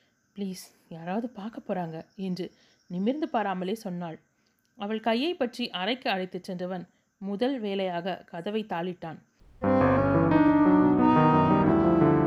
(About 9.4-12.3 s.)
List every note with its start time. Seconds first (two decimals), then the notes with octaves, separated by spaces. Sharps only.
9.64 G2 C4
9.81 G1
9.97 G1 C#4
10.15 E3
10.31 D4 D#4
10.48 D#4
10.65 F#3
10.82 B2
10.99 B3 D#4
11.16 D#3
11.33 F#2
11.50 G3
11.67 D2 E4
11.84 F3
12.01 D3